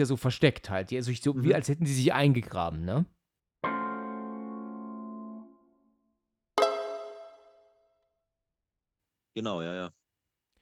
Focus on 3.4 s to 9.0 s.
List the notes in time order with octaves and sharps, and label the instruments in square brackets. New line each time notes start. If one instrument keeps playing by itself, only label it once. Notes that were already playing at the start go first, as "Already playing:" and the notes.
[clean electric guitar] A3 C#4 F4 F#4 A4 C5
[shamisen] G#4 C5 E5